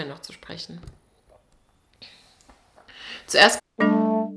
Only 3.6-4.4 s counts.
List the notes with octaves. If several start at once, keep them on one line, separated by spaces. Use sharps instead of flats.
G3 A3 D4 A4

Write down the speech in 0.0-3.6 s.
noch zu sprechen. Zuerst